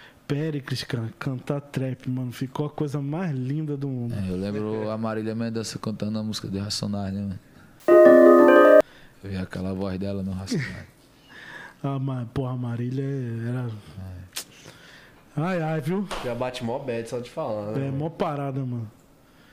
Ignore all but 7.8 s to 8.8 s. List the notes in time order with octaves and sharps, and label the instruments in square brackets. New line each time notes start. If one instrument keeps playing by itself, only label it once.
[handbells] F4 G#4 D#5
C4 D5
F4 G#4
D4 D5
C5
G#4 D5
D#5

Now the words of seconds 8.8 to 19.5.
Eu vi aquela voz dela no Racionais. Ah, mas, porra, a Marília era. Ai, ai, viu? Já bate mó bad só de falar, né? É, mó parada, mano.